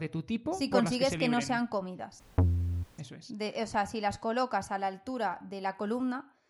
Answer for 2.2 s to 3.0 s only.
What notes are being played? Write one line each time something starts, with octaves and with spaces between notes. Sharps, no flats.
F#2
F2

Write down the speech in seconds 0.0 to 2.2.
de tu tipo. Si por las consigues se que, no sean comidas.